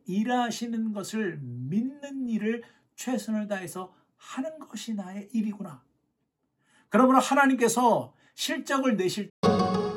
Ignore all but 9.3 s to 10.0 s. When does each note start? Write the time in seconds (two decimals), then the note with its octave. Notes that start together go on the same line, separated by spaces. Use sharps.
9.44 G#2 F#3 A#3 D#4 F#4
9.59 F#4
9.74 G#4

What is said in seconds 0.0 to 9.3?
일하시는 것을 믿는 일을 최선을 다해서 하는 것이 나의 일이구나. 그러므로 하나님께서 실적을 내실